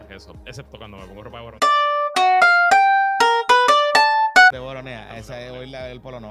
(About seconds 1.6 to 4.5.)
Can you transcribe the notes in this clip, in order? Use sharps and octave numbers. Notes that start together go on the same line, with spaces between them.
D5
F#4
F5
G5
A#4
B4
D5
A5
F#5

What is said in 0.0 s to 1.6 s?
es eso. Excepto cuando me pongo ropa de borón.